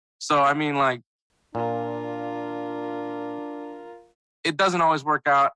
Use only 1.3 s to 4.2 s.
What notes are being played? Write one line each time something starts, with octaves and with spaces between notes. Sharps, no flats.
A#2 D4 F4 A#4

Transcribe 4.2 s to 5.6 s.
it doesn't always work out.